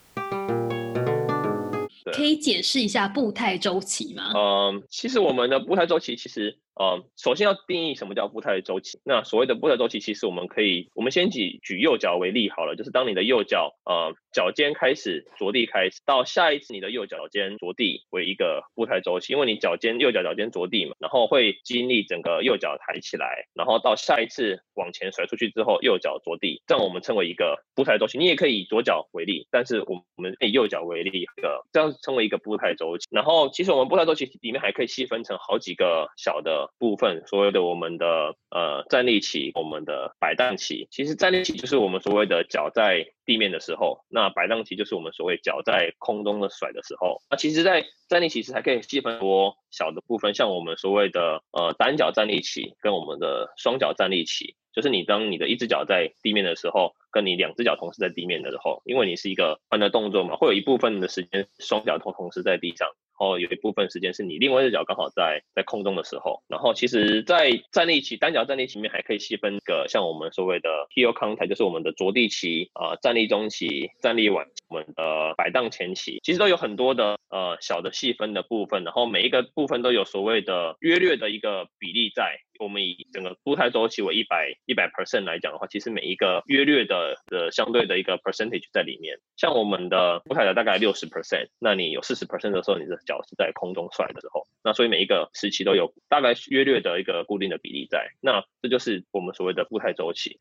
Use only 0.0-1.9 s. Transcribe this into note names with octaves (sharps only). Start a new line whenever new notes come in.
G4
G3
A#2
C#5
B2
D3
D4
G#2
G#4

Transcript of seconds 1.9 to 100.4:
可以解释一下步态周期吗？嗯，其实我们的步态周期其实。呃，首先要定义什么叫步态周期。那所谓的步态周期，其实我们可以，我们先举举右脚为例好了，就是当你的右脚呃脚尖开始着地开始，到下一次你的右脚尖着地为一个步态周期，因为你脚尖右脚脚尖着地嘛，然后会经历整个右脚抬起来，然后到下一次往前甩出去之后，右脚着地，这样我们称为一个步态周期。你也可以以左脚为例，但是我我们以右脚为例，一个这样称为一个步态周期。然后其实我们步态周期里面还可以细分成好几个小的。部分所谓的我们的呃站立起，我们的摆荡起，其实站立起就是我们所谓的脚在地面的时候，那摆荡起就是我们所谓脚在空中的甩的时候。那其实，在站立期时还可以细分多小的部分，像我们所谓的呃单脚站立起跟我们的双脚站立起，就是你当你的一只脚在地面的时候，跟你两只脚同时在地面的时候，因为你是一个换的动作嘛，会有一部分的时间双脚同同时在地上。然后有一部分时间是你另外一只脚刚好在在空中的时候，然后其实，在站立起单脚站立起面还可以细分个像我们所谓的 heel contact，就是我们的着地期啊，站立中期、站立晚，我们的摆荡前期，其实都有很多的呃小的细分的部分，然后每一个部分都有所谓的约略的一个比例在。我们以整个步态周期为一百一百 percent 来讲的话，其实每一个约略的的相对的一个 percentage 在里面。像我们的步态的大概六十 percent，那你有四十 percent 的时候，你的脚是在空中甩的时候，那所以每一个时期都有大概约略的一个固定的比例在。那这就是我们所谓的步态周期。